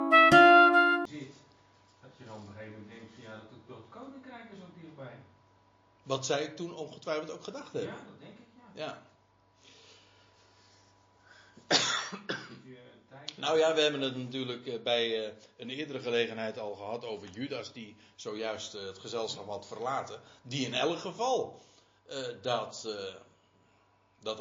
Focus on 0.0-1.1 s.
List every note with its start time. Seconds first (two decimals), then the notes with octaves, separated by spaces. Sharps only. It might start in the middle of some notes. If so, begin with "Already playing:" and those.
Already playing: C#4 E4
0.11 E5
0.32 D4 F4 F5
0.73 F5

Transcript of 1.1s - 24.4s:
zit, dat je dan op een gegeven moment denkt van ja, dat, dat het koninkrijk is ook hierbij. Wat zij toen ongetwijfeld ook gedacht hebben. Ja, dat denk ik, ja. ja. Nou ja, we hebben het natuurlijk eh, bij eh, een eerdere gelegenheid al gehad over Judas, die zojuist eh, het gezelschap had verlaten. Die in elk geval dat, dat